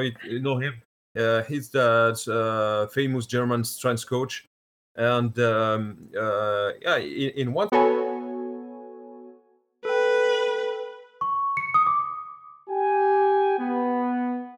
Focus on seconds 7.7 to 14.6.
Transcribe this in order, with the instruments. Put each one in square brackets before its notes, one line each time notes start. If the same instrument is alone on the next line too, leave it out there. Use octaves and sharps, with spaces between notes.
[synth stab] B3 F#4 A4 C#5 G#5
[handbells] A4 G5 [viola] B4
[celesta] C#6
C#7
D#6
D6
[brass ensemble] G4 G5 G#5
B3